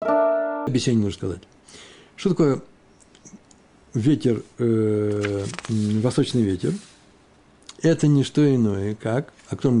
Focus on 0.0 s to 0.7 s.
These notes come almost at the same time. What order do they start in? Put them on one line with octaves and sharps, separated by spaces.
E5 A#4 D4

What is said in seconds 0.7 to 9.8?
объяснение можно сказать. Что такое ветер, э, восточный ветер? Это не что иное, как, о котором